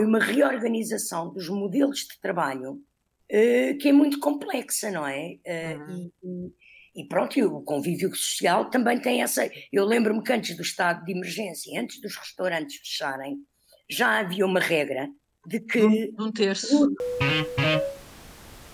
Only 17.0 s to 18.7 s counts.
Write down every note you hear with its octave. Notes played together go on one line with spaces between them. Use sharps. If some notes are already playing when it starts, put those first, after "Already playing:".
Already playing: B4
C#3
D#3
C#3
D#3 D#5
C#5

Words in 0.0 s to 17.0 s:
uma reorganização dos modelos de trabalho uh, que é muito complexa, não é? Uh, uhum. e, e, pronto, e o convívio social também tem essa. Eu lembro-me que antes do estado de emergência, antes dos restaurantes fecharem, já havia uma regra de que um, terço. os